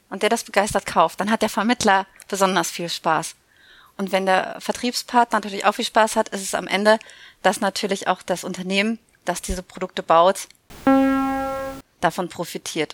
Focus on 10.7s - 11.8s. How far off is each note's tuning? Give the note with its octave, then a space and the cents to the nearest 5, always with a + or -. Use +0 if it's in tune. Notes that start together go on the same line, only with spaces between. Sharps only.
C4 +45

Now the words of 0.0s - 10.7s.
und der das begeistert kauft, dann hat der Vermittler besonders viel Spaß. Und wenn der Vertriebspartner natürlich auch viel Spaß hat, ist es am Ende, dass natürlich auch das Unternehmen, das diese Produkte baut,